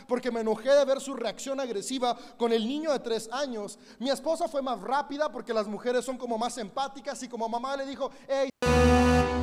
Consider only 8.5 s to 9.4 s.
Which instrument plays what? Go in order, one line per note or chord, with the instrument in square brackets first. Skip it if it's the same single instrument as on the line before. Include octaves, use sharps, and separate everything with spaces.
[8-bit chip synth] D#2 B3